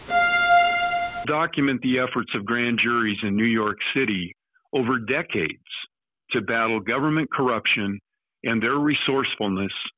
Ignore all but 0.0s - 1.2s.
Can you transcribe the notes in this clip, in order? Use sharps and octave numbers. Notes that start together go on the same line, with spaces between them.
F5